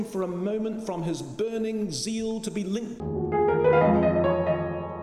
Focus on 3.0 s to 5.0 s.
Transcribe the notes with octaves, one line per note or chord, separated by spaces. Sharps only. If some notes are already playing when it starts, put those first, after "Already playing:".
Already playing: F1 D#2 D#3 G#4
F#4
G#4
A#4
B4
F5
F2 F3 G#3 D#5
D#5
D#5
C#5
D#5